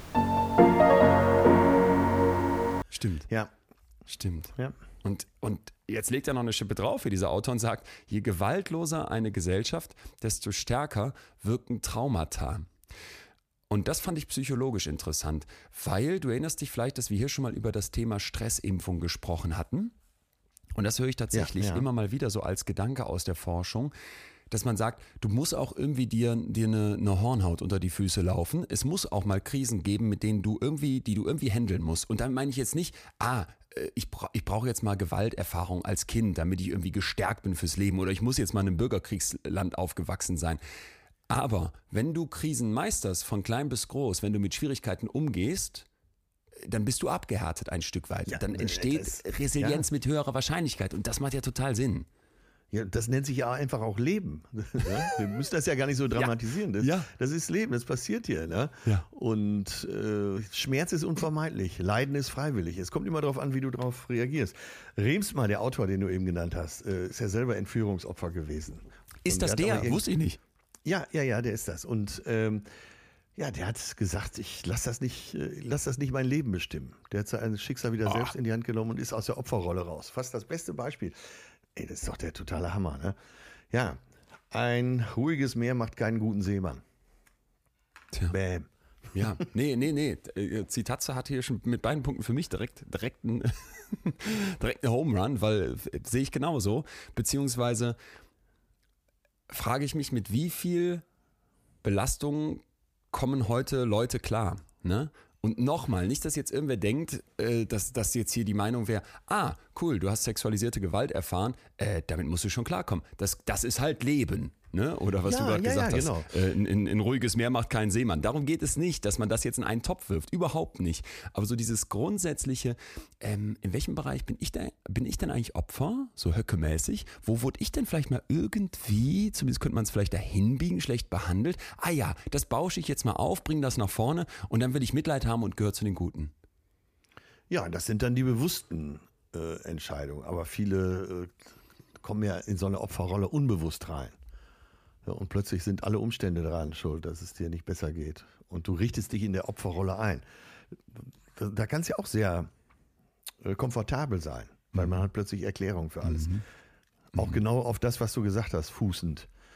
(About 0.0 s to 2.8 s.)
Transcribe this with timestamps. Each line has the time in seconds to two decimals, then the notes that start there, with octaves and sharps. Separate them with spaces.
0.15 F#1 A5
0.37 A5
0.58 F#2 F3 A#3 F5
0.80 D#5
0.90 C#5
1.00 F#1 D#5
1.45 F#2 F3 A#3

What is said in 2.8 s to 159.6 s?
Stimmt. Ja, Stimmt. ja. Und, und jetzt legt er noch eine Schippe drauf für dieser Autor und sagt, je gewaltloser eine Gesellschaft, desto stärker wirken Traumata. Und das fand ich psychologisch interessant, weil du erinnerst dich vielleicht, dass wir hier schon mal über das Thema Stressimpfung gesprochen hatten. Und das höre ich tatsächlich Ja, ja. immer mal wieder so als Gedanke aus der Forschung, dass man sagt, du musst auch irgendwie dir, dir eine, eine Hornhaut unter die Füße laufen. Es muss auch mal Krisen geben, mit denen du irgendwie, die du irgendwie handeln musst. Und dann meine ich jetzt nicht, ah, äh, ich, bra ich brauche jetzt mal Gewalterfahrung als Kind, damit ich irgendwie gestärkt bin fürs Leben oder ich muss jetzt mal in einem Bürgerkriegsland aufgewachsen sein. Aber wenn du Krisen meisterst, von klein bis groß, wenn du mit Schwierigkeiten umgehst, dann bist du abgehärtet ein Stück weit. Ja, dann äh, entsteht das- Resilienz mit höherer Wahrscheinlichkeit und das macht ja total Sinn. Ja, das nennt sich ja einfach auch Leben. ne? Wir müssen das ja gar nicht so dramatisieren. Das, Ja. das ist Leben, das passiert hier. Ne? Ja. Und äh, Schmerz ist unvermeidlich, Leiden ist freiwillig. Es kommt immer darauf an, wie du darauf reagierst. Remsmar, der Autor, den du eben genannt hast, äh, ist ja selber Entführungsopfer gewesen. Ist Und das der? irgend- Wusste ich nicht. Ja, ja, ja, der ist das. Und ähm, ja, der hat gesagt, ich lass das nicht, äh, lass das nicht mein Leben bestimmen. Der hat sein Schicksal wieder selbst in die Hand genommen und ist aus der Opferrolle raus. Fast das beste Beispiel. Ey, das ist doch der totale Hammer, ne? Ja, ein ruhiges Meer macht keinen guten Seemann. Tja. Bäm. Ja, nee, nee, nee. Äh, Zitatze hat hier schon mit beiden Punkten für mich direkt, direkt einen, direkt einen Home Run, weil äh, sehe ich genauso. Beziehungsweise frage ich mich, mit wie viel Belastung kommen heute Leute klar. Ne? Und nochmal, nicht, dass jetzt irgendwer denkt, äh, dass das jetzt hier die Meinung wäre, ah, cool, du hast sexualisierte Gewalt erfahren, äh, damit musst du schon klarkommen. Das, das ist halt Leben. Ne? Oder was Ja, du gerade ja, gesagt ja, hast, genau. äh, ein, ein ruhiges Meer macht keinen Seemann. Darum geht es nicht, dass man das jetzt in einen Topf wirft. Überhaupt nicht. Aber so dieses grundsätzliche, ähm, in welchem Bereich bin ich, da, bin ich denn eigentlich Opfer? So höckemäßig. Wo wurde ich denn vielleicht mal irgendwie, zumindest könnte man es vielleicht dahin biegen, schlecht behandelt? Ah ja, das bausche ich jetzt mal auf, bringe das nach vorne und dann will ich Mitleid haben und gehöre zu den Guten. Ja, das sind dann die bewussten äh, Entscheidungen. Aber viele äh, kommen ja in so eine Opferrolle unbewusst rein. Ja, und plötzlich sind alle Umstände daran schuld, dass es dir nicht besser geht. Und du richtest dich in der Opferrolle ein. Da, da kann es ja auch sehr äh, komfortabel sein, weil man hat plötzlich Erklärung für alles. Auch genau auf das, was du gesagt hast, fußend.